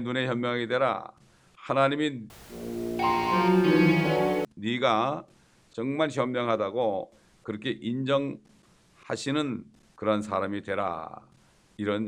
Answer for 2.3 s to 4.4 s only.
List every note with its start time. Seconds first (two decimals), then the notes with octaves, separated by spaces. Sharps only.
2.50 A#1
2.99 F#4 A#4 G5 C6
3.32 F3 F#3
3.64 A#1 D#3 E3 C#4 D#4
4.04 F#3 D4 A4 B4 F#5